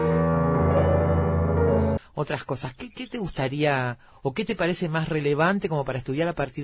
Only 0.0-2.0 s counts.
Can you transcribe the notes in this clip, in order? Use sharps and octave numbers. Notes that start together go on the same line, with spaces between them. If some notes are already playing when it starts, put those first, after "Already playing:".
Already playing: E2 A#4
E2
C#3
F1
C#5
E2 D5
E2
F1
C#3
A#4
A3 C#5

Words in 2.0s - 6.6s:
otras cosas. ¿Qué, ¿Qué, te gustaría o qué te parece más relevante como para estudiar a partir